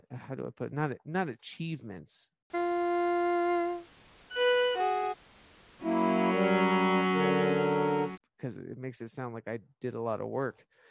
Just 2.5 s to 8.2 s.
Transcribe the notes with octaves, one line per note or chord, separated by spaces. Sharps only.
F4
B4 F#6
F#4 G#4
F#3 A#3 C#4 E4
G3 A#4
D3 A#4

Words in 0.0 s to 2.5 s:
I, how do i put it? not not achievements